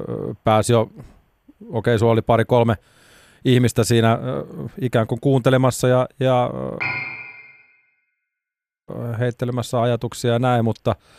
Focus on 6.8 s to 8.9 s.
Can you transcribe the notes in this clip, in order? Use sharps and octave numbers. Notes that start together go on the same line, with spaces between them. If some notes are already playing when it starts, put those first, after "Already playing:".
C7 D7 D#7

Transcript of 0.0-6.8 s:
pääsi jo, okei, okay, sulla oli pari-kolme ihmistä siinä ikään kuin kuuntelemassa ja, ja